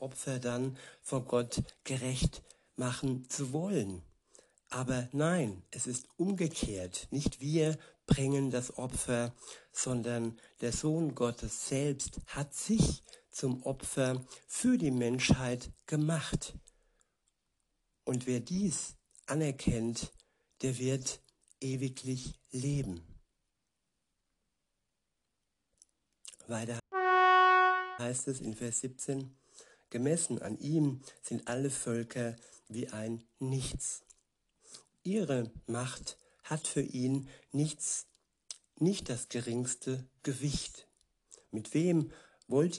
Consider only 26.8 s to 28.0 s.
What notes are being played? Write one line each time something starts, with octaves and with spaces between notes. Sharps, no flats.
F#4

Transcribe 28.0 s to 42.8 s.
heißt es in Vers 17, gemessen an ihm sind alle Völker wie ein Nichts. Ihre Macht hat für ihn nichts, nicht das geringste Gewicht. Mit wem wollt